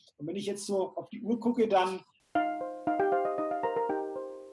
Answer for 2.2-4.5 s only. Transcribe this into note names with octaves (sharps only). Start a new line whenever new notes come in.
D#4 F5
C5
D#4 F5
G4 G5
C5 F5
D#5
D#4 D#5
F5
A#4 C5 A#5
A#4 A#5
D#4 G4 G5
C5